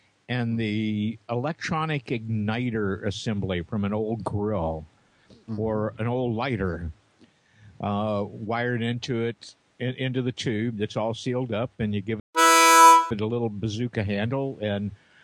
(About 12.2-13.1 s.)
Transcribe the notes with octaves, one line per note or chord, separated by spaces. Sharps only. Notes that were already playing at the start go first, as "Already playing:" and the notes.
E4 B4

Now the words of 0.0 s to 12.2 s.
and the electronic igniter assembly from an old grill or an old lighter uh, wired into it in, into the tube that's all sealed up and you give